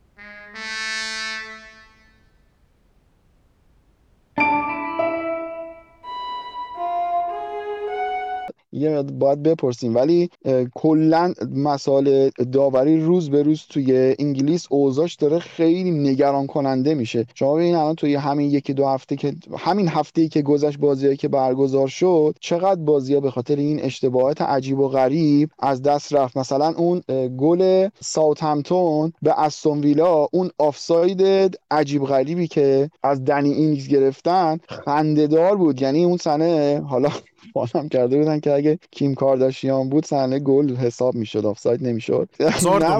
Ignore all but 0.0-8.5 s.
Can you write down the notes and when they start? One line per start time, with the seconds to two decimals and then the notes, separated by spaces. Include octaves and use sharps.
0.18 G#3
0.55 A3
4.38 D4 A5 D6 D7
4.69 E4
4.99 E5
6.05 B5
6.76 F4
7.30 G#4
7.90 F#5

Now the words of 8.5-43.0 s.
یه باید بپرسیم. ولی کلا مسائل داوری روز به روز توی انگلیس اوضاعش داره خیلی نگران کننده میشه. شما ببینید الان توی همین یکی دو هفته که همین هفته ای که گذشت بازیایی که برگزار شد چقدر بازی ها به خاطر این اشتباهات عجیب و غریب از دست رفت. مثلا اون گل ساوثهمپتون به استون ویلا اون آفساید عجیب غریبی که از دنی اینگز گرفتن خندهدار بود. یعنی اون صحنه حالا فالم کرده بودن که اگه کیم کارداشیان بود صحنه گل حساب می‌شد آفساید نمی‌شد.